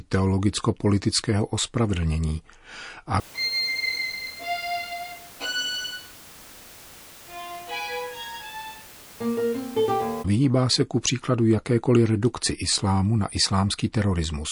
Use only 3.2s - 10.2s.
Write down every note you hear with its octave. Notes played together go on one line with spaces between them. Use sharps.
C7
F5
F#6
F4
B4 G#5 D7
A#5 G#6
A5
A#3
A#4
C4
A4
G4
D#2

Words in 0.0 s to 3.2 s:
teologicko-politického ospravedlnění a